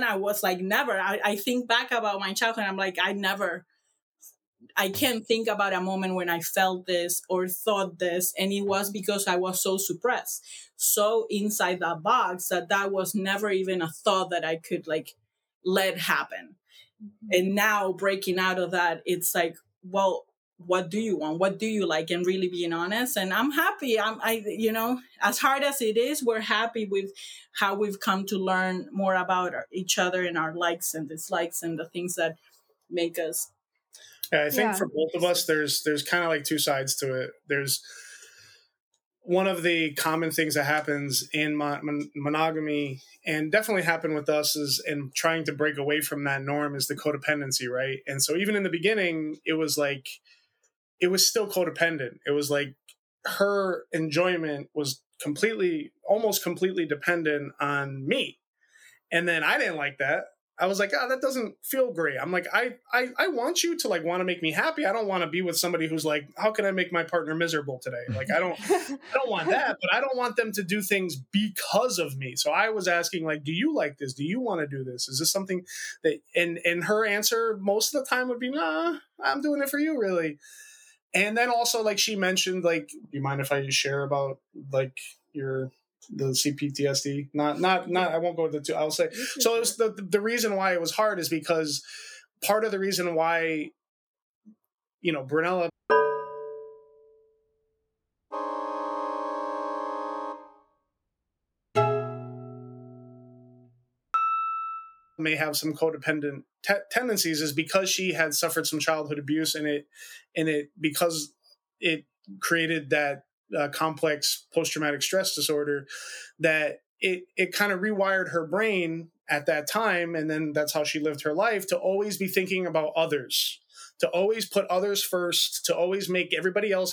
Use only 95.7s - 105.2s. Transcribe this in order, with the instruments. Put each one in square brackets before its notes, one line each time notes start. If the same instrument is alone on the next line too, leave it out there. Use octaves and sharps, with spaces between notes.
[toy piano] A4 C#5 D5 B5
[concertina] D4 D#4 G#4 C5 C#5
[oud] B2 G#4 E5
[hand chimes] E6